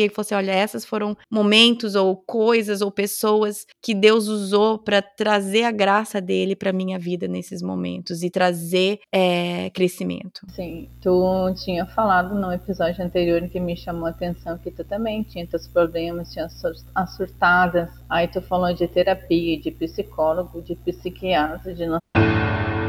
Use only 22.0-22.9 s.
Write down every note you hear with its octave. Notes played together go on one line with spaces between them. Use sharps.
G1 E2 A2 D#7